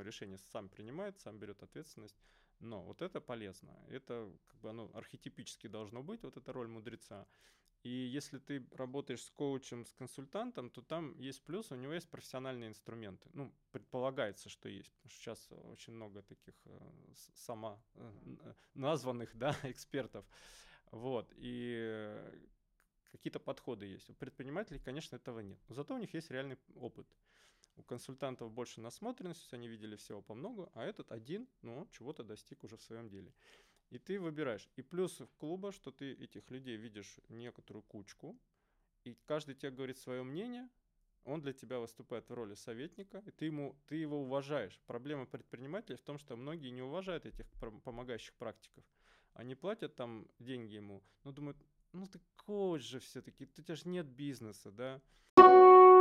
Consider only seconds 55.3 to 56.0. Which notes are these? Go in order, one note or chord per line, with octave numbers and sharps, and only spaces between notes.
F#4